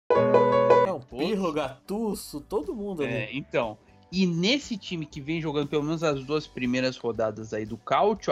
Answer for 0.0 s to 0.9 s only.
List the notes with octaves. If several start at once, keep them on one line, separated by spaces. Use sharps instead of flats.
B4
B2 G#3 C#5
B4
C#5
B4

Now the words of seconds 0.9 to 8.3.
Não, todos. Pirlo, Gattuso, todo mundo ali. É, então. E nesse time que vem jogando pelo menos as duas primeiras rodadas aí do Calcio,